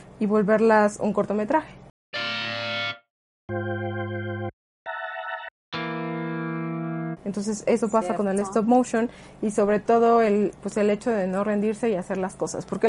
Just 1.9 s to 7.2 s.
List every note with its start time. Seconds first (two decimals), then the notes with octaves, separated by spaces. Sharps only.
2.14 D5 F5
3.49 G#2 F4 C5 G5
4.86 E5 F#5 A5 A#5
5.74 E3 A#3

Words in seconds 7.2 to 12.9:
Entonces eso pasa con el stop motion y sobre todo el pues el hecho de no rendirse y hacer las cosas, porque